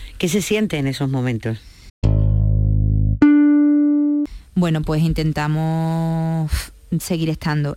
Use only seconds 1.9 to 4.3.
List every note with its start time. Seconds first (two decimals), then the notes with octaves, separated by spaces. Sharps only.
2.04 G#1
3.22 D4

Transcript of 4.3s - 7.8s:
Bueno, pues intentamos seguir estando.